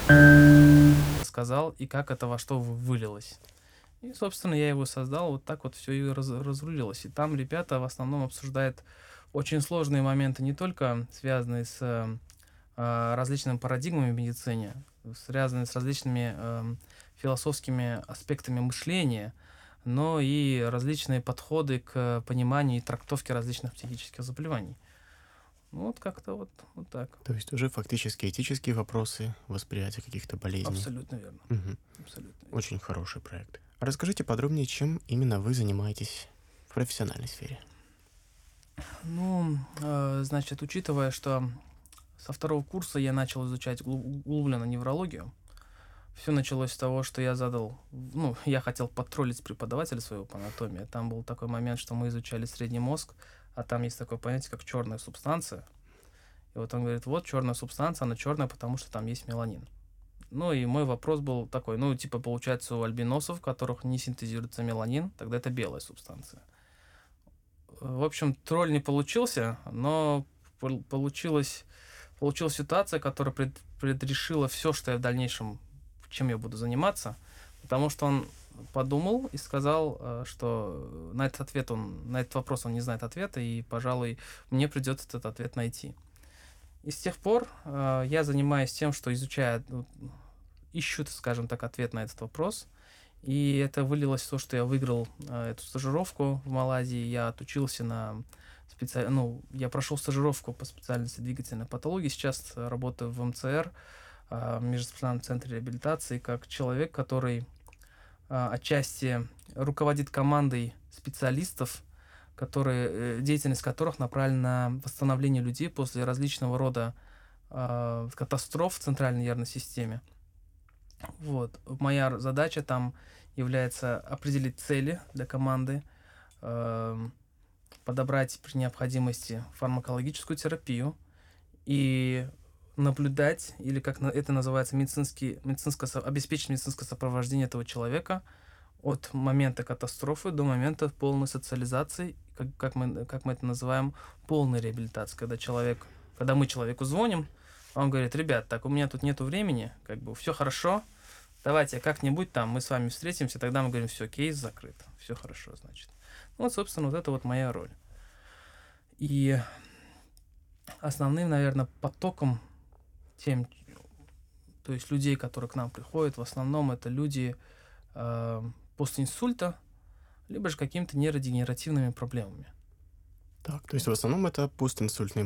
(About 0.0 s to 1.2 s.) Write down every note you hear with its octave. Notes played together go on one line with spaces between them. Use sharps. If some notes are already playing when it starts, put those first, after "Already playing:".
D#2 D3 D4 G6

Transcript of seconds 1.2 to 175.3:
сказал, и как это во что вылилось. И, собственно, я его создал, вот так вот все и раз, разрулилось. И там ребята в основном обсуждают очень сложные моменты, не только связанные с э, различными парадигмами в медицине, связанные с различными э, философскими аспектами мышления, но и различные подходы к пониманию и трактовке различных психических заболеваний. Ну, вот как-то вот, вот так. То есть уже фактически этические вопросы восприятия каких-то болезней. Абсолютно верно. Угу. Абсолютно верно. Очень хороший проект. Расскажите подробнее, чем именно вы занимаетесь в профессиональной сфере. Ну, э, значит, учитывая, что со второго курса я начал изучать углубленно неврологию, все началось с того, что я задал, ну, я хотел подтроллить преподавателя своего по анатомии. Там был такой момент, что мы изучали средний мозг, а там есть такое понятие, как черная субстанция. И вот он говорит, вот черная субстанция, она черная, потому что там есть меланин. Ну и мой вопрос был такой, ну типа получается у альбиносов, у которых не синтезируется меланин, тогда это белая субстанция. В общем, тролль не получился, но получилось, получилась ситуация, которая пред, предрешила все, что я в дальнейшем, чем я буду заниматься, потому что он подумал и сказал, э, что на этот ответ он, на этот вопрос он не знает ответа, и, пожалуй, мне придется этот ответ найти. И с тех пор э, я занимаюсь тем, что изучаю, ищу, скажем так, ответ на этот вопрос. И это вылилось в то, что я выиграл э, эту стажировку в Малайзии. Я отучился на специ... ну, я прошел стажировку по специальности двигательной патологии. Сейчас работаю в МЦР, э, Междисциплинарном центре реабилитации, как человек, который э, отчасти руководит командой специалистов, которые, э, деятельность которых направлена на восстановление людей после различного рода э, катастроф в центральной нервной системе. Вот. Моя задача там является определить цели для команды, подобрать при необходимости фармакологическую терапию и наблюдать, или как это называется, медицинский, медицинское, обеспечить медицинское сопровождение этого человека от момента катастрофы до момента полной социализации как, как, мы, как мы это называем, полная реабилитация, когда человек, когда мы человеку звоним, он говорит, ребят, так у меня тут нету времени, как бы все хорошо, давайте как-нибудь там мы с вами встретимся, тогда мы говорим, все, кейс закрыт, все хорошо, значит. Ну, вот, собственно, вот это вот моя роль. И основным, наверное, потоком тем, то есть людей, которые к нам приходят, в основном это люди э, после инсульта, либо же какими-то нейродегенеративными проблемами. Так, то есть в основном это постинсультные